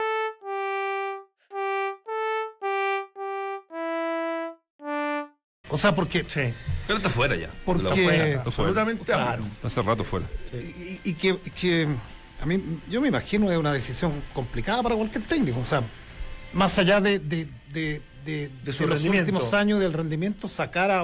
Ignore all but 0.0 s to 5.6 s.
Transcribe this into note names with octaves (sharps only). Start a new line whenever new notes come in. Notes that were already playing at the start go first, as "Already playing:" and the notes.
Already playing: A4
G4
G4
A4
G4
G4
E4
D4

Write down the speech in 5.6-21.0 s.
O sea, porque. Sí. Pero está fuera ya. Porque- Lo- Fuera, está fuera. absolutamente Claro. Está hace rato fuera. Y, y que, que a mí, yo me imagino es una decisión complicada para cualquier técnico. O sea, más allá de, de, de, de- De su los últimos años del rendimiento, sacar a